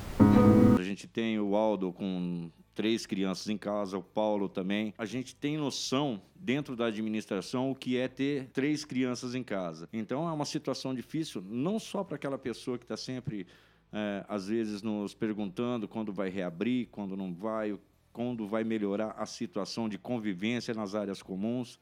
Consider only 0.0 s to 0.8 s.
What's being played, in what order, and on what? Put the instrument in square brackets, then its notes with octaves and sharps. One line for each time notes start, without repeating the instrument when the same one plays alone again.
[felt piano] G#2 [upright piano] C#3
[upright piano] B2 [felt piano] B3
[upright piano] A2
B2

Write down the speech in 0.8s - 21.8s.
A gente tem o Aldo com três crianças em casa, o Paulo também. A gente tem noção dentro da administração o que é ter três crianças em casa. Então é uma situação difícil, não só para aquela pessoa que está sempre, é, às vezes, nos perguntando quando vai reabrir, quando não vai, quando vai melhorar a situação de convivência nas áreas comuns.